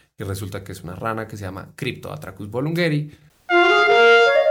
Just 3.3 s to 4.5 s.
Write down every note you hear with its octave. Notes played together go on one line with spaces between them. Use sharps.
F4 F5
F#4
G#4
A#4 F5
C#5
D#5